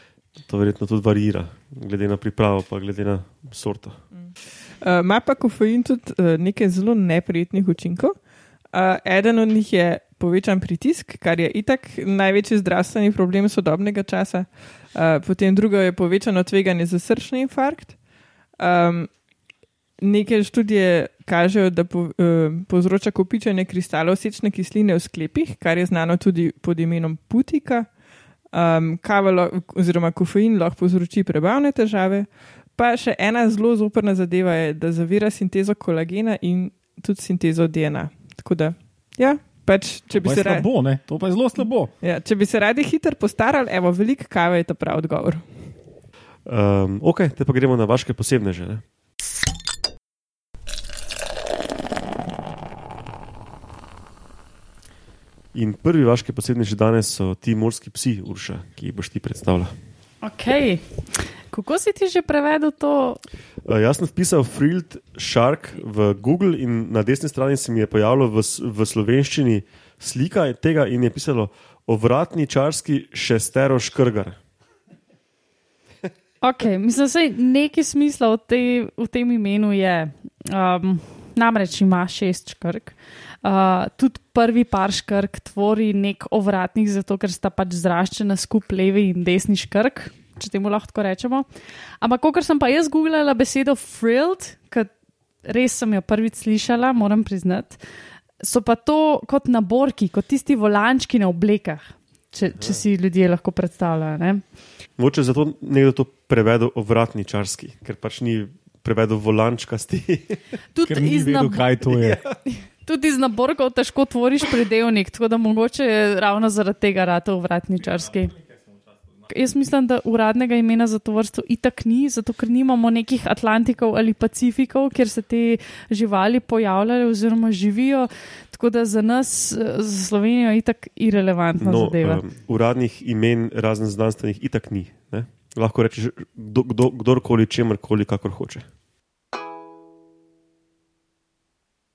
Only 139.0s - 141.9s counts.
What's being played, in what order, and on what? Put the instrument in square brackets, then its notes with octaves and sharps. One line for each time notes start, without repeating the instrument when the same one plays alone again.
[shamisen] E3 E4 G#4